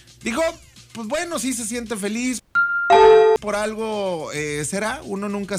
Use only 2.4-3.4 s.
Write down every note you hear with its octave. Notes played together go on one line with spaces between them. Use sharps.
F6
G4 A4 F5 A5